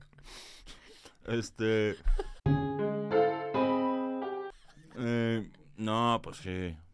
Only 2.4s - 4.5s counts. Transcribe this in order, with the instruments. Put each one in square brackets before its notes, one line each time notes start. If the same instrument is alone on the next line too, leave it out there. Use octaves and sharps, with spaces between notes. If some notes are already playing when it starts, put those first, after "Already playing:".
[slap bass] D3 C#4 [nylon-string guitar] G#4
[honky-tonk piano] G#3
[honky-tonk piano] E4 A4 F5 [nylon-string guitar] C5
[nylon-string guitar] C4 G#4 D#5 [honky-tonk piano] B5
[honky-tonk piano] G4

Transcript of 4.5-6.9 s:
eh, no, pues sí.